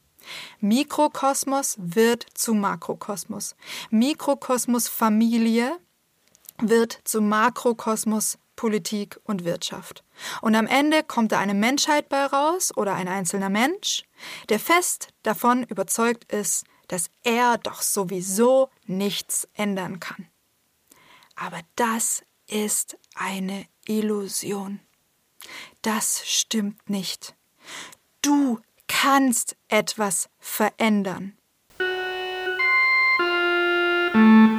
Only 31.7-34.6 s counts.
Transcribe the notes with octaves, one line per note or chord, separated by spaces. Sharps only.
F#4
C6
F4
A3